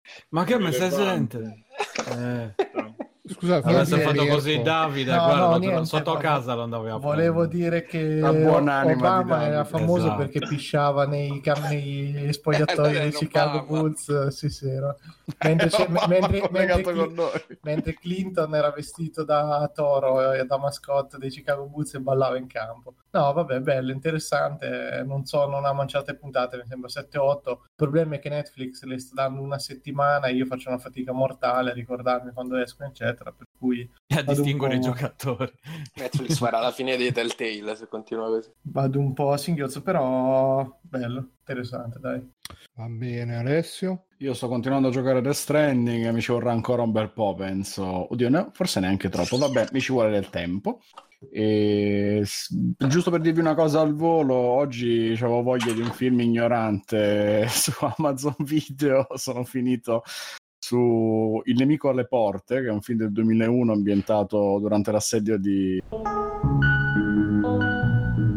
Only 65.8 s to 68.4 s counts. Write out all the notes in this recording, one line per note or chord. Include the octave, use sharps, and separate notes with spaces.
A3
G#4
C#2
F#6
G#2
G#2
B3
F#6
A#1
G#2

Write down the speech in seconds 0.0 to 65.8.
Ma che me stai Levante. sente? Eh. Scusate, Avesse fammi fatto dire, così Davide, No, guarda, no, niente, sotto casa lo andavi a Volevo dire che Obama era famoso Esatto. perché pisciava nei, cam- negli spogliatoi Era dei Chicago. Bulls. Sì, sì, era. Mentre, Obama mentre- mentre noi. mentre Clinton era vestito da toro e da mascotte dei Chicago Bulls e ballava in campo. No, vabbè, bello, interessante. Non so, non ha mangiate puntate, mi sembra 7-8. Il problema è che Netflix le sta dando una settimana e io faccio una fatica mortale a ricordarmi quando escono, eccetera. Per cui A distinguere i giocatori. Netflix farà la fine dei Telltale se continua così. vado un po' a singhiozzo, però bello, interessante, dai. Va bene, Alessio. Io sto continuando a giocare Death Stranding e mi ci vorrà ancora un bel po', penso. Oddio, no, forse neanche troppo. Vabbè, mi ci vuole del tempo. E s- giusto per dirvi una cosa al volo, oggi avevo voglia di un film ignorante su Amazon Video. Sono finito su Il nemico alle porte, che è un film del 2001 ambientato durante l'assedio di,